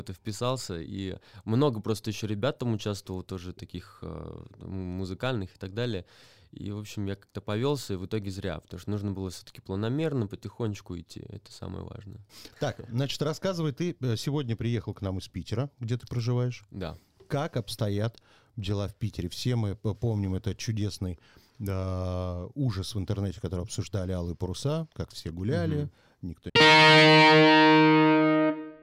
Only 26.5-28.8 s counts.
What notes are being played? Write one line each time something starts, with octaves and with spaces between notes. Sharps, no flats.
D#4 A#4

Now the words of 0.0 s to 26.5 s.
это вписался. И много просто еще ребят там участвовало, тоже таких э, музыкальных и так далее. И, в общем, я как-то повелся, и в итоге зря, потому что нужно было все-таки планомерно, потихонечку идти. Это самое важное. Так, значит, рассказывай, ты э, сегодня приехал к нам из Питера, где ты проживаешь. Да. Как обстоят дела в Питере? Все мы помним этот чудесный э, ужас в интернете, который обсуждали алые паруса, как все гуляли, никто